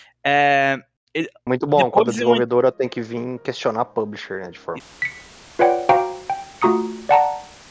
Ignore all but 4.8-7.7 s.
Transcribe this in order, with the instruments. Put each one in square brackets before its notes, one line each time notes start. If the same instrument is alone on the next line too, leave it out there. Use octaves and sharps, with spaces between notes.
[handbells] B6 C#7
F4 B4 C#5 D5 F#5 G5
F#4 C5 F5 G5 A#5 D6
G5
A3 F4 F#4 A#5 D#6 C#7
D5 F#5 A5 A#5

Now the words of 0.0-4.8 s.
É, Muito bom, quando a eu- desenvolvedora tem que vir questionar a publisher, né, de forma...